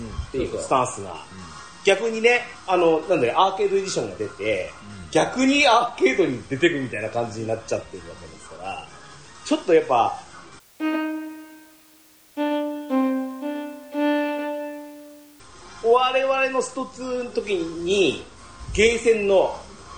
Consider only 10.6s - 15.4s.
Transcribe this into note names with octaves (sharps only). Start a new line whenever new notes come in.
D#4
D4
C4
D4
D4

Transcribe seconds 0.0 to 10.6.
っていうスタンスが、逆にね、あの、なんだよ、アーケードエディションが出て、逆にアーケードに出てくみたいな感じになっちゃってるわけですから、ちょっとやっぱ、